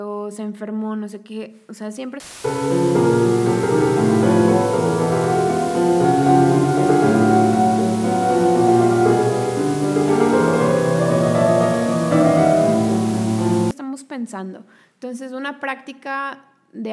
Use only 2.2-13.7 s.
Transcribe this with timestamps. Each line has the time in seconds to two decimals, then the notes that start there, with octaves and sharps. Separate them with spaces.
2.44 C#3 A4 B4
2.70 F3
2.95 A#2 G#4 A#4
3.21 F#3
3.46 C3 G4 A4
3.63 G#4 A#4
3.72 D#3
3.80 G4 A4
3.97 A2 F4 G4
4.23 F3 B4 C#5
4.48 B3 A4 B4
4.73 E3 G#4 A#4
4.99 B2 G4 A4
5.11 F4 G4
5.24 G#3 F#4
5.37 F#4
5.49 B3 F4
5.75 F3
6.00 C#3 F#4
6.22 F#4
6.26 F3 F4 G4
6.51 D3 F4
6.64 F#4
6.77 F#3 F4 G4
6.89 F#4 G#4
7.02 A2 F4 G4
7.28 F#3 F#4
7.53 A2 F#4
7.79 F#3
8.04 B3 F4
8.21 F#4
8.30 F3
8.38 F#4
8.55 A#2 F#4
8.67 F4 G4
8.76 F#4
8.80 G3 F4 G4
8.93 F#4
9.05 B2 F#4 G#4
9.31 G3
9.57 D3
9.82 G3
9.96 G#4
10.08 A#3 G4 A4
10.20 G#4 A#4
10.33 E3 A#4 C5
10.46 C#5
10.53 C5
10.58 C3 B4 C#5
10.84 E3
11.00 D5
11.09 A#2 C#5 D#5
11.22 C#5 D#5
11.35 F3 D5 E5
11.48 C#5 D#5
11.60 A#3 C#5 D#5
11.86 E3
12.11 D#3 D5 E5
12.24 D#5 F5
12.36 G3 E5 F#5
12.62 A2
12.88 F#3
13.13 A2
13.38 F3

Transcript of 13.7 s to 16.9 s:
estamos pensando. Entonces, una práctica de